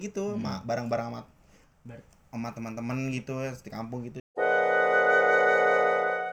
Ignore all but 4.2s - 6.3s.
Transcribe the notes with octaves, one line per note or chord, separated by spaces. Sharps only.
A#2 C#3 F3 B4 D#5 F#5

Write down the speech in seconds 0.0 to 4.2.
gitu Hmm. sama barang-barang Ber- sama teman-teman gitu di kampung gitu.